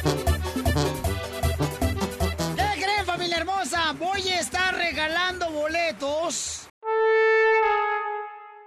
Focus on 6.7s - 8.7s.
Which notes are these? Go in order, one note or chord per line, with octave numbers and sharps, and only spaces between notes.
A4
G#4